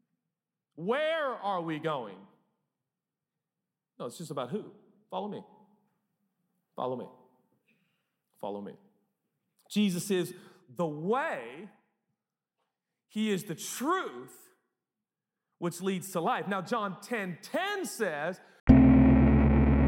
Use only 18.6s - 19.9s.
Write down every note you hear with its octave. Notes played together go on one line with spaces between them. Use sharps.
C#2 C3 A3 C4